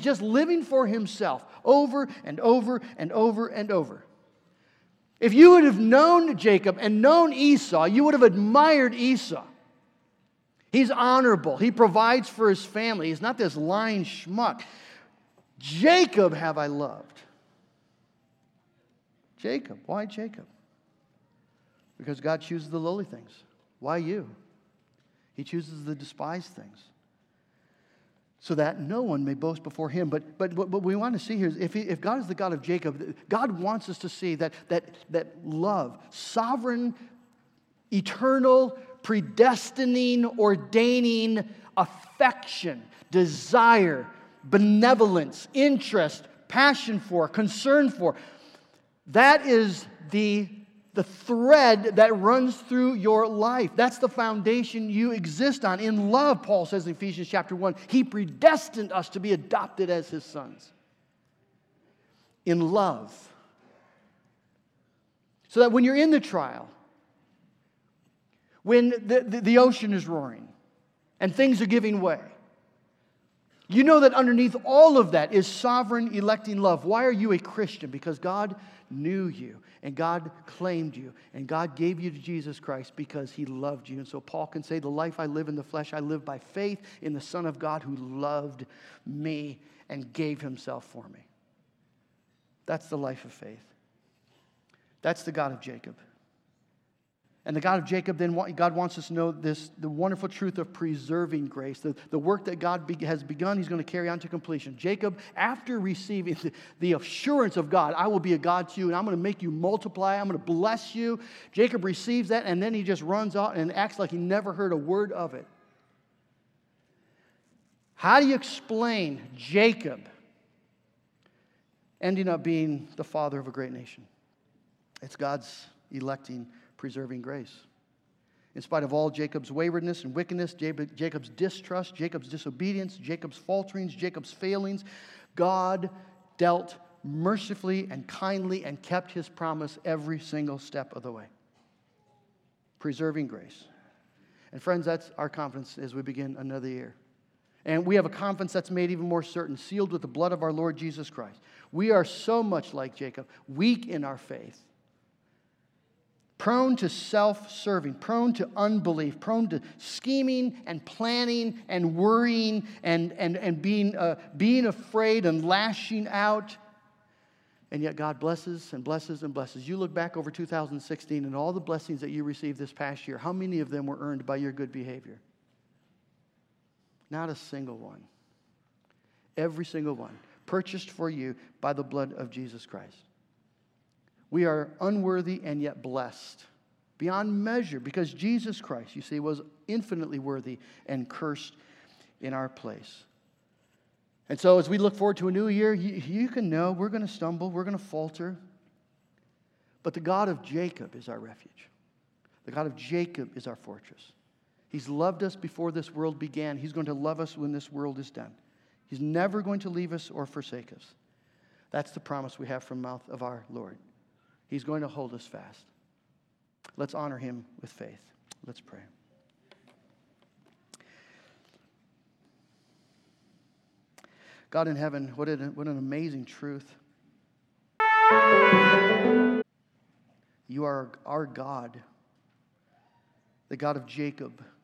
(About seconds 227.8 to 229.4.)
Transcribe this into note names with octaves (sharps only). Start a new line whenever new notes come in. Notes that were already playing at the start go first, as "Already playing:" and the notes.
Already playing: A4
A3 C#5
G3
B4
F#3
G3
A3
B3
A3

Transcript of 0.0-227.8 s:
just living for himself over and over and over and over. If you would have known Jacob and known Esau, you would have admired Esau. He's honorable, he provides for his family, he's not this lying schmuck. Jacob have I loved. Jacob. Why Jacob? Because God chooses the lowly things. Why you? He chooses the despised things so that no one may boast before him. But, but what we want to see here is if, he, if God is the God of Jacob, God wants us to see that, that, that love, sovereign, eternal, predestining, ordaining affection, desire, benevolence, interest, passion for, concern for, that is the the thread that runs through your life. That's the foundation you exist on. In love, Paul says in Ephesians chapter 1, he predestined us to be adopted as his sons. In love. So that when you're in the trial, when the, the, the ocean is roaring and things are giving way, you know that underneath all of that is sovereign electing love. Why are you a Christian? Because God knew you and God claimed you and God gave you to Jesus Christ because he loved you. And so Paul can say, The life I live in the flesh, I live by faith in the Son of God who loved me and gave himself for me. That's the life of faith. That's the God of Jacob. And the God of Jacob, then God wants us to know this the wonderful truth of preserving grace. The, the work that God be, has begun, He's going to carry on to completion. Jacob, after receiving the, the assurance of God, I will be a God to you and I'm going to make you multiply, I'm going to bless you. Jacob receives that and then he just runs out and acts like he never heard a word of it. How do you explain Jacob ending up being the father of a great nation? It's God's electing preserving grace. In spite of all Jacob's waywardness and wickedness, Jacob's distrust, Jacob's disobedience, Jacob's falterings, Jacob's failings, God dealt mercifully and kindly and kept his promise every single step of the way. Preserving grace. And friends, that's our confidence as we begin another year. And we have a confidence that's made even more certain, sealed with the blood of our Lord Jesus Christ. We are so much like Jacob, weak in our faith, prone to self serving, prone to unbelief, prone to scheming and planning and worrying and, and, and being, uh, being afraid and lashing out. And yet God blesses and blesses and blesses. You look back over 2016 and all the blessings that you received this past year, how many of them were earned by your good behavior? Not a single one. Every single one. Purchased for you by the blood of Jesus Christ. We are unworthy and yet blessed beyond measure because Jesus Christ, you see, was infinitely worthy and cursed in our place. And so, as we look forward to a new year, you, you can know we're going to stumble, we're going to falter. But the God of Jacob is our refuge. The God of Jacob is our fortress. He's loved us before this world began. He's going to love us when this world is done. He's never going to leave us or forsake us. That's the promise we have from the mouth of our Lord. He's going to hold us fast. Let's honor him with faith. Let's pray. God in heaven, what an, what an amazing truth.